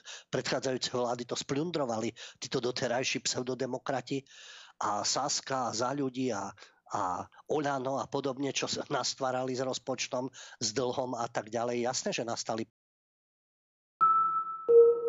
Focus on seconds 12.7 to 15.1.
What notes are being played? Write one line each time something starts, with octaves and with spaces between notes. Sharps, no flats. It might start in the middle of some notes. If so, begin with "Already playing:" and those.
E6
A#4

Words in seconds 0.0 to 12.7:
predchádzajúce vlády to splundrovali, títo doterajší pseudodemokrati a Saska a za ľudí a a Olano a podobne, čo sa nastvárali s rozpočtom, s dlhom a tak ďalej. Jasné, že nastali